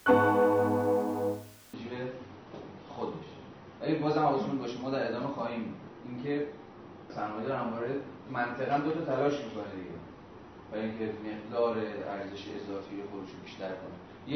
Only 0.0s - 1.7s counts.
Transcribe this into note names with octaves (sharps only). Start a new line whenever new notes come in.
G#2 B3 A5 C#6 F#6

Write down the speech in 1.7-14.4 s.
جیب خودش ولی بازم حواسمون باشه ما در ادامه خواهیم اینکه سرمایه‌دار همواره منطقا دو تا تلاش می‌کنه دیگه. برای اینکه مقدار ارزش اضافی خودش رو بیشتر کنه.